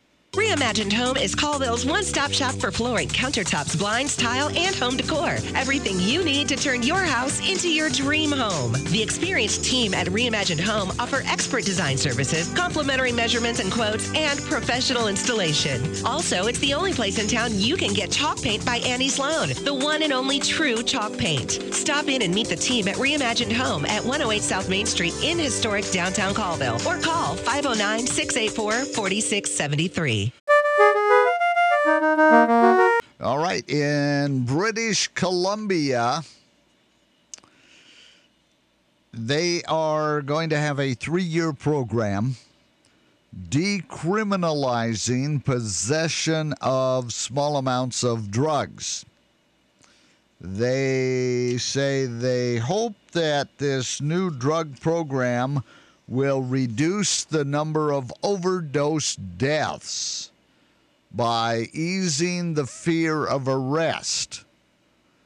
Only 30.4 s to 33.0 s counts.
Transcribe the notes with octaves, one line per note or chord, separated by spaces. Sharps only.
D5
D5
G#4
G#4
B4
F5
F5
F5
D5
D#4
D#4
D#4
A#3
A#3
F#4
A#4